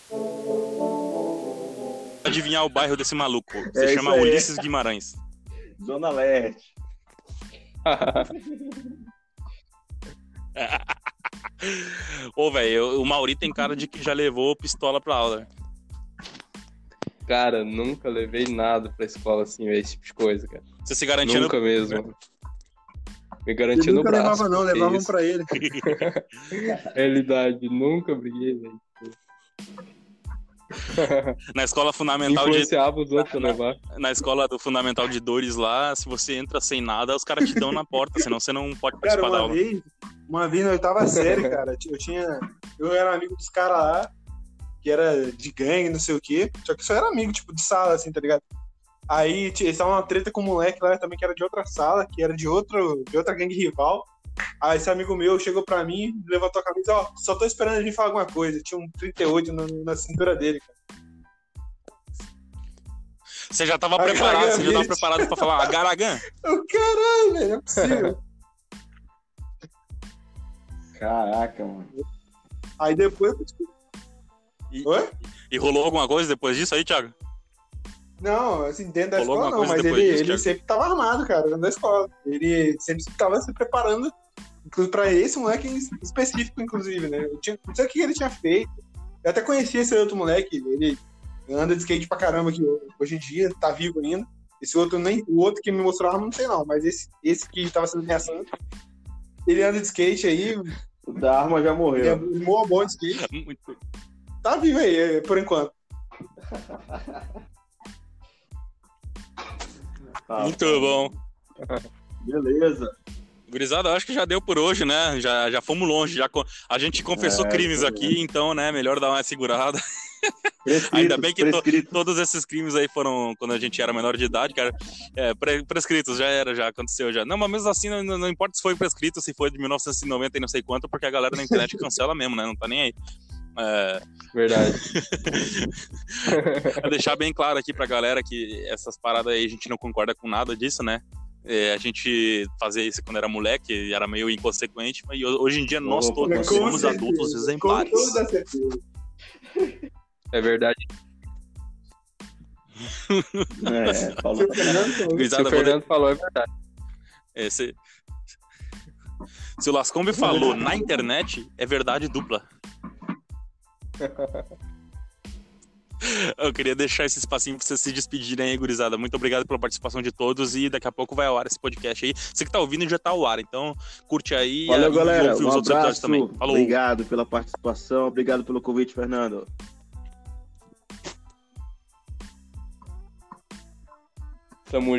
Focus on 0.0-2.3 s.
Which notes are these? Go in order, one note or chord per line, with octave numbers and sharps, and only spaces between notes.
C#3 E3 A3
C#3 F3 A3
F#3 A3 D4
E3 A3 C4 E4 G#4
C#3 E3 G3 C4
B2 G#3 C4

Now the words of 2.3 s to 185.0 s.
adivinhar o bairro desse maluco. Se É chama. Ulisses Guimarães. Zona Leste. Ô, velho, o Mauri tem cara de que já levou pistola pra aula. Cara, nunca levei nada pra escola assim, velho, esse tipo de coisa, cara. Você se garantia no Nunca mesmo. Me Ele garantia no nunca braço. levava, não, levavam isso. pra ele. Realidade, nunca briguei, velho. Na escola fundamental de, os outros Na- levar. na escola do fundamental de Dores lá, se você entra sem nada, os caras te dão na porta, senão você não pode Cara, participar da uma aula. vez, uma vez na oitava série, cara, eu tinha. Eu era amigo dos caras lá, que era de gangue, não sei o quê. Só que só era amigo, tipo, de sala, assim, tá ligado? Aí eles estavam uma treta com um moleque lá também, que era de outra sala, que era de, outro, de outra gangue rival. Aí esse amigo meu chegou pra mim, levantou a camisa, ó, só tô esperando ele vir falar alguma coisa. Tinha um 38 no- na cintura dele, cara. Você já tava eu preparado, a você já tava preparado pra falar, "Ah, Garagan, Eu, caralho, velho, é possível. Caraca, mano. Aí depois. E, Oi? e rolou alguma coisa depois disso aí, Thiago? Não, assim, dentro da Rolou escola não, mas ele, disso, ele Thiago? sempre tava armado, cara, dentro da escola. Ele sempre estava se preparando, inclusive pra esse moleque em específico, inclusive, né? Eu tinha, não sei o que ele tinha feito. Eu até conheci esse outro moleque, ele anda de skate pra caramba aqui hoje em dia, tá vivo ainda. Esse outro, nem, o outro que me mostrou a arma, não sei não, mas esse, esse que tava sendo ameaçando, ele anda de skate aí, O da arma já ele é morreu. bom de skate. Muito. Tá vivo aí, é, por enquanto. Tá, Muito bom. Beleza. Gurizada, acho que já deu por hoje, né? Já, já fomos longe. Já a gente confessou É, crimes isso aqui, então, né? Melhor dar uma segurada. Ainda bem que to-. Todos esses crimes aí foram quando a gente era menor de idade, cara. É, pre- prescritos, já era, já aconteceu já. Não, mas mesmo assim, não, não importa se foi prescrito, se foi de 1990 e não sei quanto, porque a galera na internet cancela mesmo, né? Não tá nem aí. É, Verdade. pra deixar bem claro aqui pra galera que essas paradas aí a gente não concorda com nada disso, né? É, a gente fazia isso quando era moleque, era meio inconsequente, mas hoje em dia nós todos somos certeza, adultos exemplares. Com toda certeza. É verdade. É, falou. Seu Fernando o de- Fernando falou, é verdade. é, se... se o Lascombe falou na internet, é verdade dupla. Eu queria deixar esse espacinho pra vocês se despedirem aí, gurizada. Muito obrigado pela participação de todos e daqui a pouco vai ao ar esse podcast aí. Você que tá ouvindo já tá ao ar, então curte aí Valeu, e galera. ouve Um os outros episódios abraço. também. Falou! Obrigado pela participação. Obrigado pelo convite, Fernando. Tamo